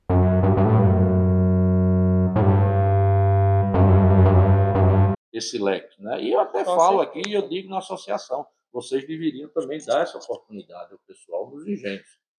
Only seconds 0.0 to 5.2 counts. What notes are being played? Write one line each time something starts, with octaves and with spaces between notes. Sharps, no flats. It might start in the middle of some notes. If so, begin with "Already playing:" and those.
F#2
G2
G2
A2
G2
F#2
A2
G2
F#2
G2
F#2
G2
F#2
G2
F#2
G2
F#2
G2
G2
F#2
G2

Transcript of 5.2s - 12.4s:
esse leque, né? E eu até Com falo certeza. aqui, eu digo na associação, vocês deveriam também dar essa oportunidade ao pessoal dos engenhos.